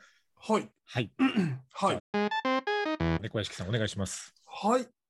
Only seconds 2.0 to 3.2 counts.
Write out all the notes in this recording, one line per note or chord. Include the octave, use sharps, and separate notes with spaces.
G#3
A5
C4
G#4
D#4
E2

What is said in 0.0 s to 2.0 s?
はい。はい。は いじゃあ。